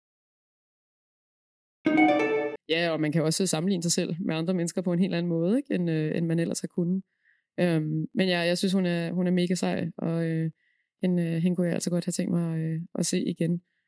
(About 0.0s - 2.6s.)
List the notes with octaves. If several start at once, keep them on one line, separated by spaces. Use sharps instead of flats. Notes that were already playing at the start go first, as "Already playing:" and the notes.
D#4
F#5
D5
A4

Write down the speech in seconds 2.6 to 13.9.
Ja, og man kan også sammenligne sig selv med andre mennesker på en helt anden måde, ikke? End, øh, end man ellers har kunnet. Øhm, men ja, jeg synes, hun er, hun er mega sej, og øh, hende, øh, hende kunne jeg altså godt have tænkt mig øh, at se igen.